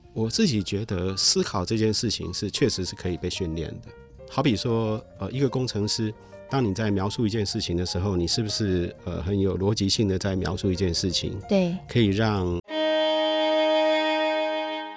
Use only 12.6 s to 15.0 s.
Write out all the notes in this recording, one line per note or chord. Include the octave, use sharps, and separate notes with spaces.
G#3 D#4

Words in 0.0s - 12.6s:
我自己觉得思考这件事情是确实是可以被训练的。好比说，呃，一个工程师。当你在描述一件事情的时候，你是不是呃很有逻辑性的在描述一件事情？对，可以让